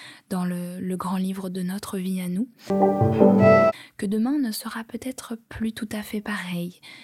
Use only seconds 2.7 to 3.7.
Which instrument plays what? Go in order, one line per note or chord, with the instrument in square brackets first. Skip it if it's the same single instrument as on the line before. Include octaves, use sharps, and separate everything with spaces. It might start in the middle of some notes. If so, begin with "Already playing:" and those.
Already playing: [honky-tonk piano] G3 D4 G4
D4 G4
A2
G3 B3 D4 A4
[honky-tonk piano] A2 [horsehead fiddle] E5